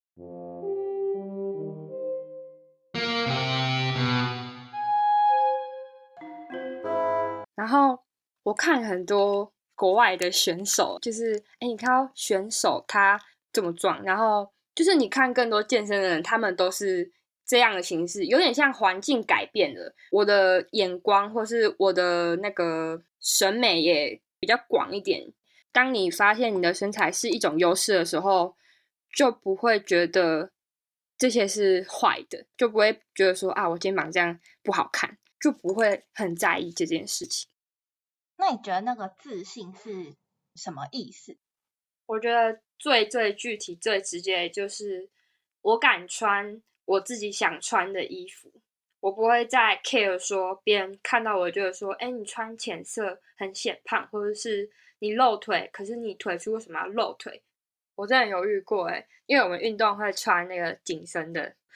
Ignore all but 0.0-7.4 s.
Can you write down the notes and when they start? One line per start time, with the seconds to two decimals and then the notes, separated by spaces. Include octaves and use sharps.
0.18 F2
0.63 G4
1.14 G3
1.55 D#3
1.89 C5
2.95 A#3
3.26 C3 G4
3.95 B2
4.73 G#5
5.30 C5
6.17 D#4 F5
6.50 C4 F4 C5
6.84 G#2 E4